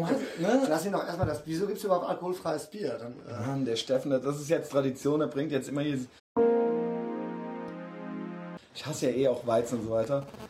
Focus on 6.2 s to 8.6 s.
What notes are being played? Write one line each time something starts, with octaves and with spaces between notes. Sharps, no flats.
F3 G#3 A#3 C4 D#4